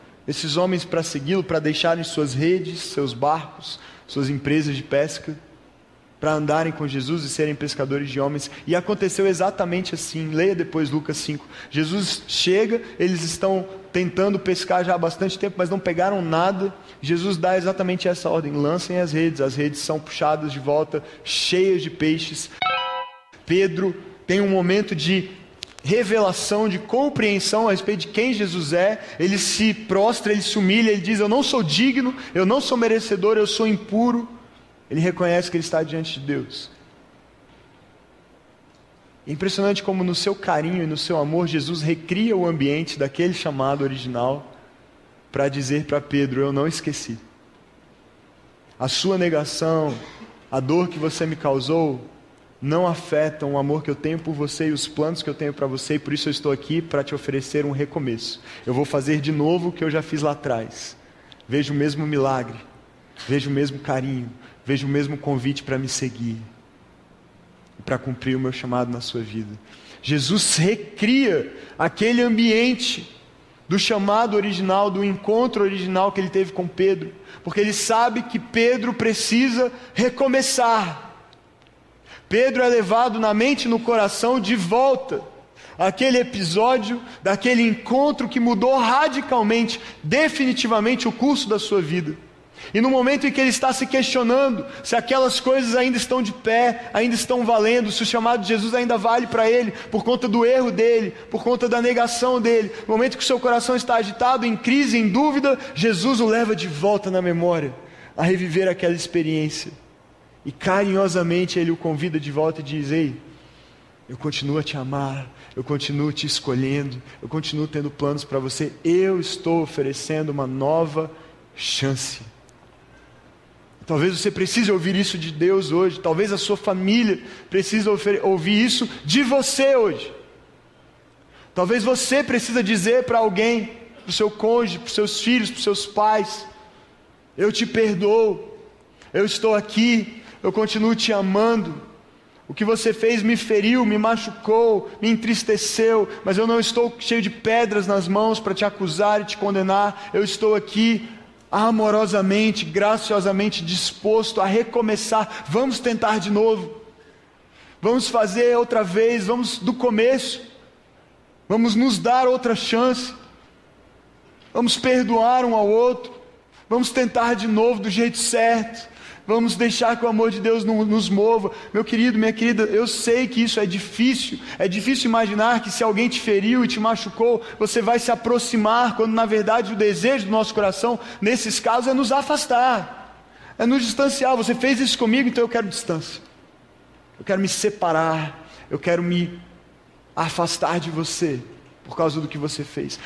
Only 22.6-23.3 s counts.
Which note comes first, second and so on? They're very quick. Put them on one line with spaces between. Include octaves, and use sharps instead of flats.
F#5 E6 C5 G#5 B5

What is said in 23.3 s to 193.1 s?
Pedro tem um momento de revelação, de compreensão a respeito de quem Jesus é. Ele se prostra, ele se humilha, ele diz: Eu não sou digno, eu não sou merecedor, eu sou impuro. Ele reconhece que ele está diante de Deus. É impressionante como no seu carinho e no seu amor, Jesus recria o ambiente daquele chamado original para dizer para Pedro: Eu não esqueci. A sua negação, a dor que você me causou, não afetam o amor que eu tenho por você e os planos que eu tenho para você, e por isso eu estou aqui para te oferecer um recomeço. Eu vou fazer de novo o que eu já fiz lá atrás. Vejo o mesmo milagre, vejo o mesmo carinho, vejo o mesmo convite para me seguir para cumprir o meu chamado na sua vida. Jesus recria aquele ambiente do chamado original, do encontro original que ele teve com Pedro, porque ele sabe que Pedro precisa recomeçar. Pedro é levado na mente e no coração de volta aquele episódio daquele encontro que mudou radicalmente, definitivamente o curso da sua vida. E no momento em que ele está se questionando se aquelas coisas ainda estão de pé, ainda estão valendo, se o chamado de Jesus ainda vale para ele, por conta do erro dele, por conta da negação dele, no momento que o seu coração está agitado, em crise, em dúvida, Jesus o leva de volta na memória, a reviver aquela experiência. E carinhosamente ele o convida de volta e diz: Ei, eu continuo a te amar, eu continuo te escolhendo, eu continuo tendo planos para você, eu estou oferecendo uma nova chance. Talvez você precise ouvir isso de Deus hoje. Talvez a sua família precise ouvir isso de você hoje. Talvez você precisa dizer para alguém, para o seu cônjuge, para os seus filhos, para os seus pais: Eu te perdoo, eu estou aqui, eu continuo te amando. O que você fez me feriu, me machucou, me entristeceu, mas eu não estou cheio de pedras nas mãos para te acusar e te condenar. Eu estou aqui amorosamente, graciosamente disposto a recomeçar. Vamos tentar de novo. Vamos fazer outra vez, vamos do começo. Vamos nos dar outra chance. Vamos perdoar um ao outro. Vamos tentar de novo do jeito certo. Vamos deixar que o amor de Deus nos mova. Meu querido, minha querida, eu sei que isso é difícil. É difícil imaginar que se alguém te feriu e te machucou, você vai se aproximar, quando na verdade o desejo do nosso coração, nesses casos, é nos afastar, é nos distanciar. Você fez isso comigo, então eu quero distância. Eu quero me separar. Eu quero me afastar de você por causa do que você fez.